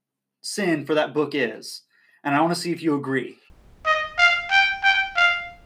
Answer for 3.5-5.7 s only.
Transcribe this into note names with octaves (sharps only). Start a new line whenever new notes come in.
D#5
F5
G5
G5
F5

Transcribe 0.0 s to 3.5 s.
sin for that book is. And I want to see if you agree.